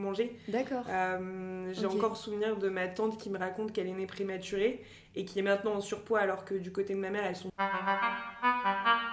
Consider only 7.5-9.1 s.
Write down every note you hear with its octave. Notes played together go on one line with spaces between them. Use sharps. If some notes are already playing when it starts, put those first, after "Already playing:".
G3
F#3
G3
A#3
B3
G3
A#3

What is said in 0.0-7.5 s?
manger. D'accord. J'ai encore souvenir de ma tante qui me raconte qu'elle est née prématurée et qui est maintenant en surpoids alors que du côté de ma mère elles sont